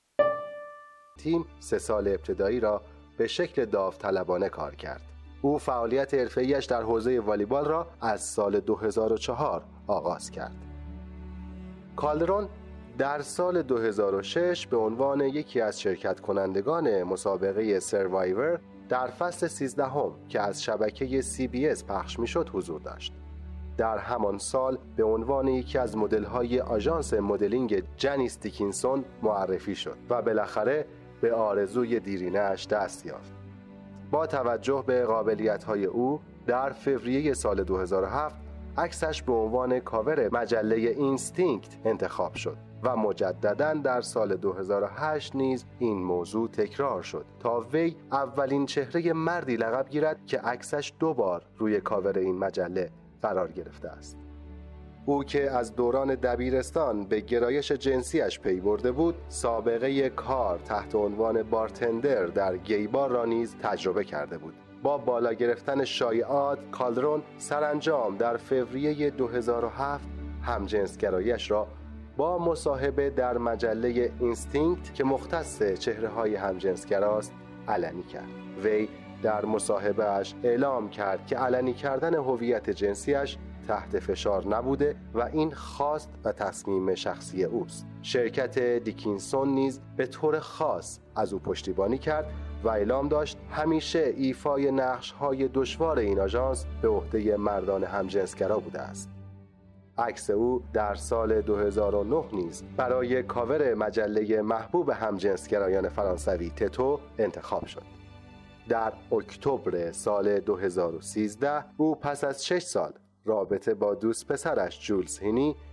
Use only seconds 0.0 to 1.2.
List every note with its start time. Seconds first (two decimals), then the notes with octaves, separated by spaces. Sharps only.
0.19 D5